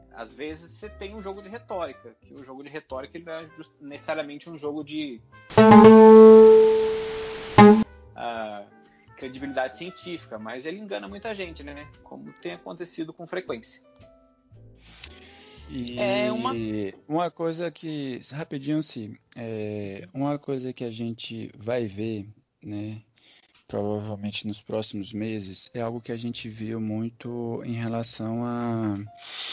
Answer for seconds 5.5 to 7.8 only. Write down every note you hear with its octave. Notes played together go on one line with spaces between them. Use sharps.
A3
G#3
A3
G#3